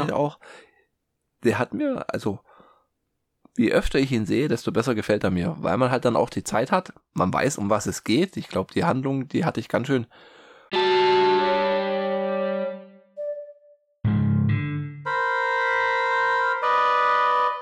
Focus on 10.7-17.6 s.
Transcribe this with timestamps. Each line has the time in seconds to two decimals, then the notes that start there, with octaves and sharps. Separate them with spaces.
10.73 G3 F#4 A5
11.40 C#5
13.17 D5
14.04 G#2 C#3 F3
14.49 D3
15.06 A#4 C5 B5
16.62 B4 D5 D#5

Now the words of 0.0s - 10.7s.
ihn auch, der hat mir, also, je öfter ich ihn sehe, desto besser gefällt er mir, weil man halt dann auch die Zeit hat, man weiß, um was es geht. Ich glaube, die Handlung, die hatte ich ganz schön